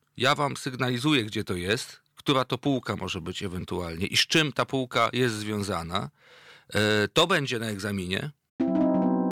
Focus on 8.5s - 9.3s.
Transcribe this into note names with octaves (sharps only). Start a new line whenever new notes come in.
C4 E4
F#3
D#4
C4
F#3
B3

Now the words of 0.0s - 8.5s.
Ja wam sygnalizuję, gdzie to jest, która to półka może być ewentualnie i z czym ta półka jest związana. E, to będzie na egzaminie,